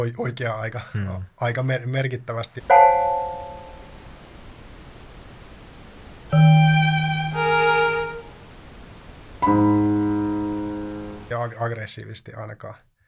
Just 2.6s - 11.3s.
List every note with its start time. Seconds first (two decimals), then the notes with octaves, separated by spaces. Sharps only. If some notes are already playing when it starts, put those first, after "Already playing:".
2.70 C5 C#5 F5 F#5 G#5 A5
6.33 D#3 G5
7.33 G#4 A#4
9.42 G#2 B5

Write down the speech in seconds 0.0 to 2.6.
oikea aika, hmm. aika merkittävästi